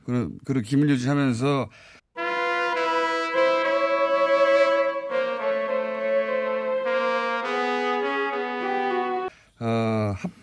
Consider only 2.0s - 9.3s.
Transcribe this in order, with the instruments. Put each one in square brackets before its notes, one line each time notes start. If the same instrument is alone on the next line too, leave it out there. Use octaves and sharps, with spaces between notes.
[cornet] F4 [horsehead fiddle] B4
[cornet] E4
[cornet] E4 [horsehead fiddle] C5
[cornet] E4 [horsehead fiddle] C#5
[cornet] A#3 [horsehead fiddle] C5
[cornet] A3 [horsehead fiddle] C#5
[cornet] A3 [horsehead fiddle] C5
[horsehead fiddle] C#5
C5
[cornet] A#3
[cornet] B3 [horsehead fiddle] G#4
[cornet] C#4
B3
[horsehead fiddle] G4
F#4